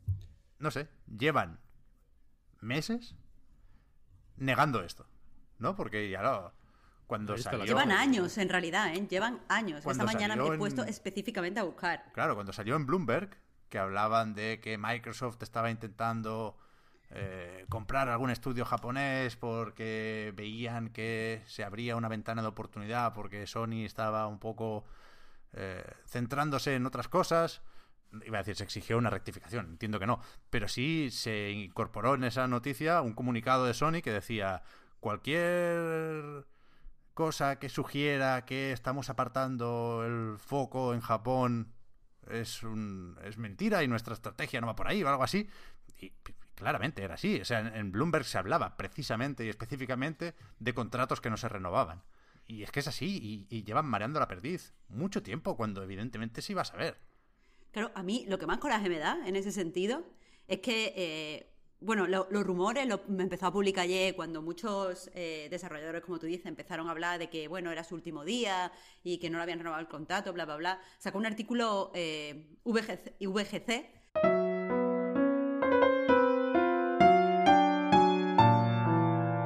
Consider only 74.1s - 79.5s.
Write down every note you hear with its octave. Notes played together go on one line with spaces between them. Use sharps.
D#5
F#3 E5
B3
C#4
C#4 C5
B4
C5
C4 B4
F4
F#3 F5
D4 G5
F#3 G#5
A#2 A5
E3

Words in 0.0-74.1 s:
no sé, llevan meses negando esto, ¿no? Porque ya lo, cuando salió... Llevan años, en realidad, ¿eh? Llevan años. Esta mañana me he puesto específicamente a buscar. Claro, cuando salió en Bloomberg, que hablaban de que Microsoft estaba intentando eh, comprar algún estudio japonés porque veían que se abría una ventana de oportunidad porque Sony estaba un poco eh, centrándose en otras cosas. Iba a decir, se exigió una rectificación, entiendo que no, pero sí se incorporó en esa noticia un comunicado de Sony que decía cualquier cosa que sugiera que estamos apartando el foco en Japón es, un, es mentira y nuestra estrategia no va por ahí o algo así. Y claramente era así. O sea, en Bloomberg se hablaba precisamente y específicamente de contratos que no se renovaban. Y es que es así, y, llevan mareando la perdiz mucho tiempo, cuando evidentemente se iba a saber. Claro, a mí lo que más coraje me da en ese sentido es que, eh, bueno, lo- los rumores me empezó a publicar ayer cuando muchos eh, desarrolladores, como tú dices, empezaron a hablar de que, bueno, era su último día y que no le habían renovado el contrato, bla, bla, bla. Sacó un artículo eh, VGC, VGC